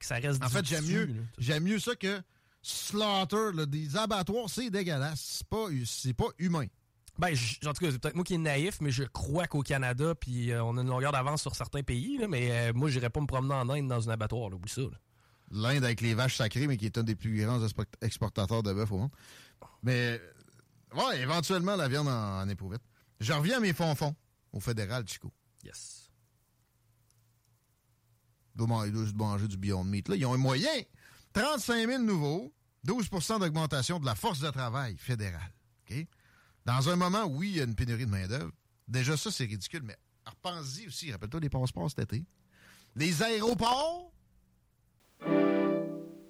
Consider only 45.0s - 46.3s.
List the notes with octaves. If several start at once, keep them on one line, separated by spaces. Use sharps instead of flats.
E3 G3 D4 D5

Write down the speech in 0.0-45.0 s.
Ça reste En fait, j'aime mieux, j'aime mieux ça que slaughter, là, des abattoirs, c'est dégueulasse. C'est pas, c'est pas humain. Ben, je- en tout cas, c'est peut-être moi qui est naïf, mais je crois qu'au Canada, puis euh, on a une longueur d'avance sur certains pays, là, mais euh, moi, j'irais pas me promener en Inde dans un abattoir, là, oublie ça. L'Inde avec les vaches sacrées, mais qui est un des plus grands expo- exportateurs de bœuf au monde. Mais, ouais, éventuellement, la viande en, en éprouvette. Je reviens à mes fonds au fédéral, Chico. Yes. Ils doivent ils doivent manger du Beyond Meat. Là, ils ont un moyen. 35 000 nouveaux, 12% d'augmentation de la force de travail fédérale. OK? Dans un moment oui, il y a une pénurie de main-d'œuvre. Déjà, ça, c'est ridicule, mais repense-y aussi. Rappelle-toi les passeports cet été. Les aéroports,